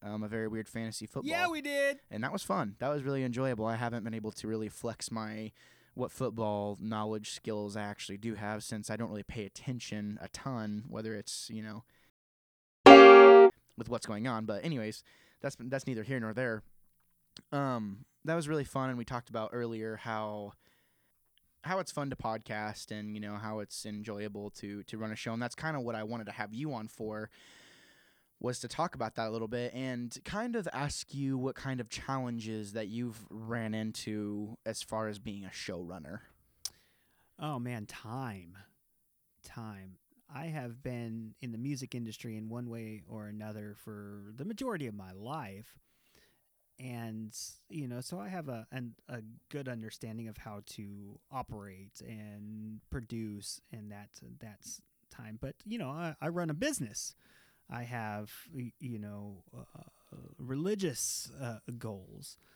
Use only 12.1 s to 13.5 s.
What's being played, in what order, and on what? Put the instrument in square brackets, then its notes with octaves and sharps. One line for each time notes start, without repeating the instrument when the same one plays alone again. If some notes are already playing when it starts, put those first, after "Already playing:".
[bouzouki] A#3 G4 [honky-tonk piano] C#4 F5